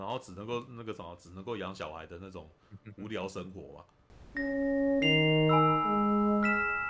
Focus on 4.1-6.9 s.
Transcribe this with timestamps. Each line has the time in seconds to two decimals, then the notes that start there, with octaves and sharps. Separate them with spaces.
4.37 C#4 A#6
5.02 D#3 C7 F7
5.49 G#5 B5 E6
5.85 G#3
6.43 F6 B6 E7